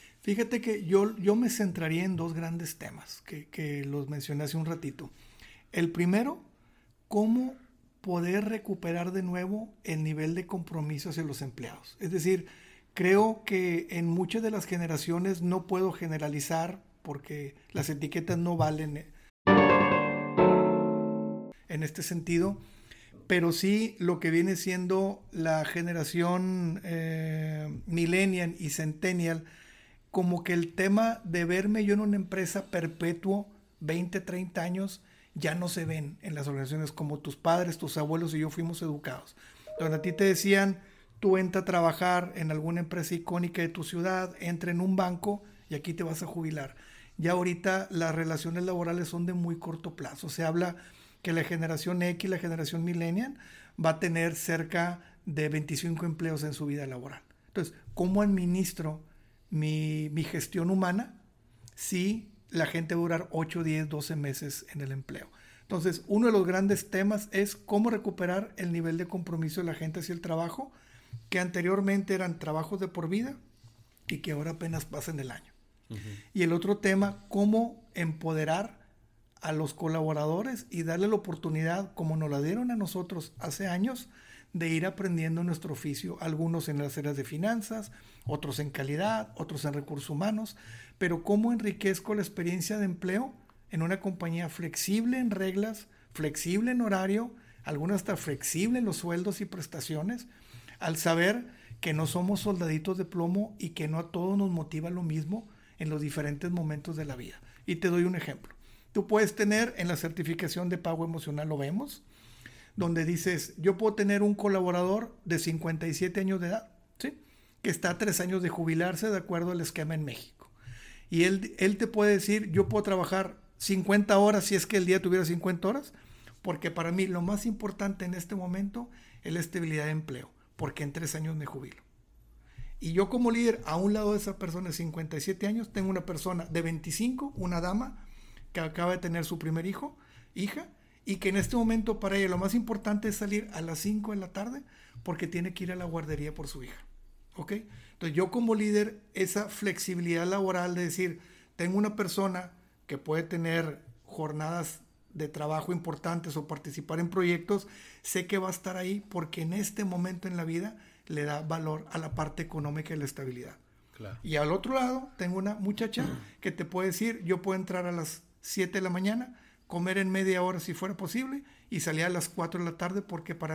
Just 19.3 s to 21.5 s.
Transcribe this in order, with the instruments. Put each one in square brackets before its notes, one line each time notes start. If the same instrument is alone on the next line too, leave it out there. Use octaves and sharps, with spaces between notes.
[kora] D3 G3 A#3 D5
C#5
C5
C#5
C5
D#3 F#3 A3 C4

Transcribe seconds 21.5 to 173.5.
en este sentido, pero sí lo que viene siendo la generación eh, millennial y centennial, como que el tema de verme yo en una empresa perpetuo, 20, 30 años, ya no se ven en las organizaciones como tus padres, tus abuelos y yo fuimos educados. Donde a ti te decían, tú entra a trabajar en alguna empresa icónica de tu ciudad, entra en un banco y aquí te vas a jubilar. Ya ahorita las relaciones laborales son de muy corto plazo. Se habla que la generación X, la generación millennial, va a tener cerca de 25 empleos en su vida laboral. Entonces, ¿cómo administro mi, mi gestión humana si la gente va a durar 8, 10, 12 meses en el empleo? Entonces, uno de los grandes temas es cómo recuperar el nivel de compromiso de la gente hacia el trabajo que anteriormente eran trabajos de por vida y que ahora apenas pasan el año. Y el otro tema, cómo empoderar a los colaboradores y darle la oportunidad, como nos la dieron a nosotros hace años, de ir aprendiendo nuestro oficio, algunos en las áreas de finanzas, otros en calidad, otros en recursos humanos, pero cómo enriquezco la experiencia de empleo en una compañía flexible en reglas, flexible en horario, algunos hasta flexible en los sueldos y prestaciones, al saber que no somos soldaditos de plomo y que no a todos nos motiva lo mismo en los diferentes momentos de la vida. Y te doy un ejemplo. Tú puedes tener en la certificación de pago emocional, lo vemos, donde dices, yo puedo tener un colaborador de 57 años de edad, ¿sí? que está a tres años de jubilarse de acuerdo al esquema en México. Y él, él te puede decir, yo puedo trabajar 50 horas si es que el día tuviera 50 horas, porque para mí lo más importante en este momento es la estabilidad de empleo, porque en tres años me jubilo. Y yo como líder, a un lado de esa persona de 57 años, tengo una persona de 25, una dama, que acaba de tener su primer hijo, hija, y que en este momento para ella lo más importante es salir a las 5 de la tarde porque tiene que ir a la guardería por su hija. ¿Ok? Entonces yo como líder, esa flexibilidad laboral de decir, tengo una persona que puede tener jornadas de trabajo importantes o participar en proyectos, sé que va a estar ahí porque en este momento en la vida le da valor a la parte económica y la estabilidad. Y al otro lado tengo una muchacha que te puede decir, yo puedo entrar a las 7 de la mañana, comer en media hora si fuera posible y salir a las 4 de la tarde porque para